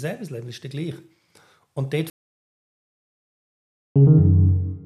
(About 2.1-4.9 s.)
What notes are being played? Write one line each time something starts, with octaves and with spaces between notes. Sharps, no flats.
C#3
D#3
F#2